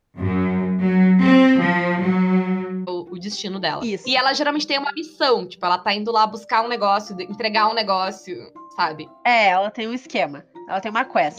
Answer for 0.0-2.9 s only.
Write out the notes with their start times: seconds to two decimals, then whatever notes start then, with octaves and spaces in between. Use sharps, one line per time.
0.18 F#2
0.81 F#3
1.21 C4
1.59 F3
2.01 F#3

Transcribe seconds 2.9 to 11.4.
o, o destino dela. Isso. E ela geralmente tem uma missão, tipo, ela tá indo lá buscar um negócio, entregar um negócio, sabe? É, ela tem um esquema. Ela tem uma quest.